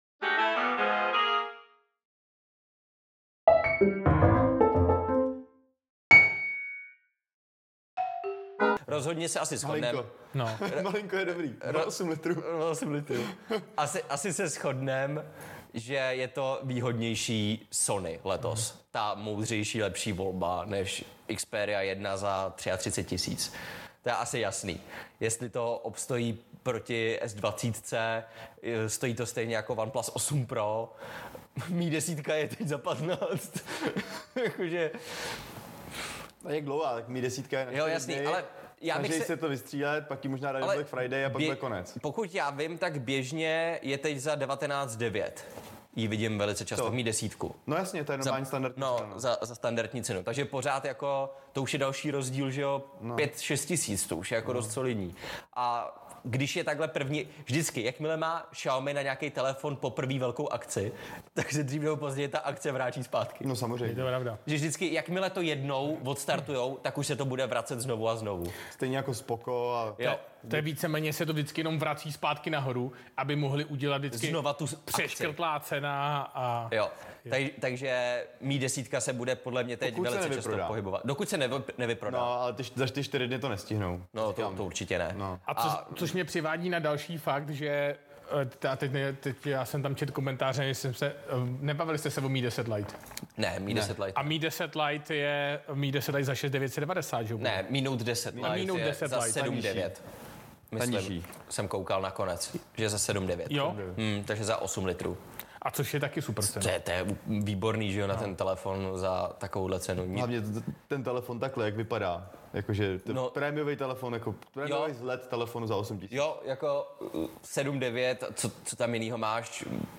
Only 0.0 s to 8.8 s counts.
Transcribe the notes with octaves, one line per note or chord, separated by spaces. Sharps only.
G#3 A3 D4 D#4 F#4 G4
A3 E4
A#2 G3 B3
B2 F3 G#3
A#3 G#4
E5
C#7
G3
D#2
A1
C4
A4
F2
A4
C4
C#7
F5 F#5
G4
G#3 A3 C#4 A#4 B4